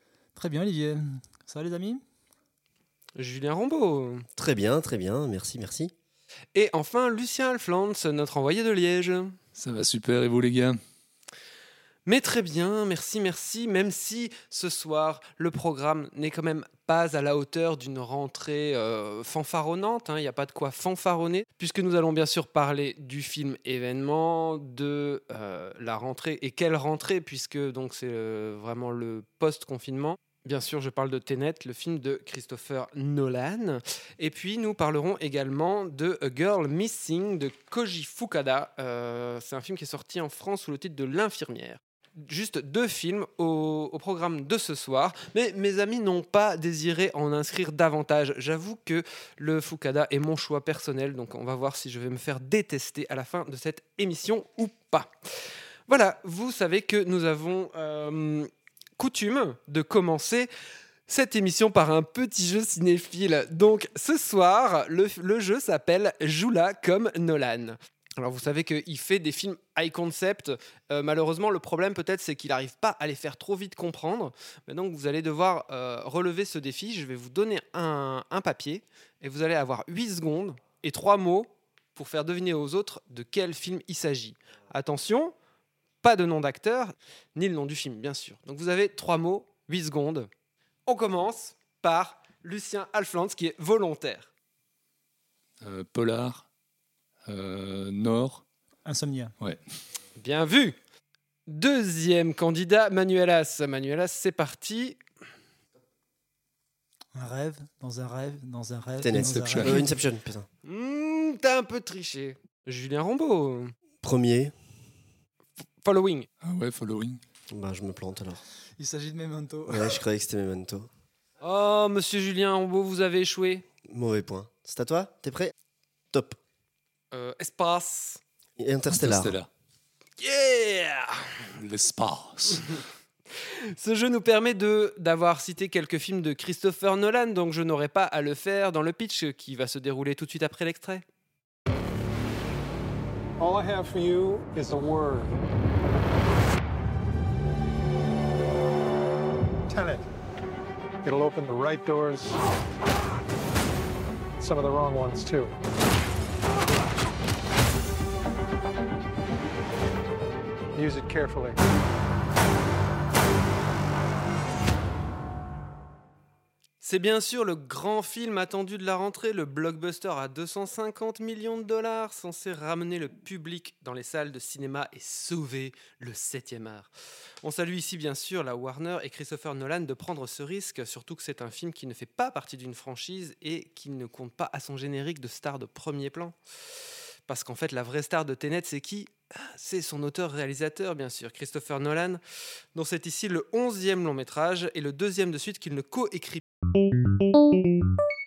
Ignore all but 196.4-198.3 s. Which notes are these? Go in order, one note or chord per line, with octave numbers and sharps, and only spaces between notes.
F2
G3
B2
G2
G3
D4
F#3
F3
F#2
D5
C#7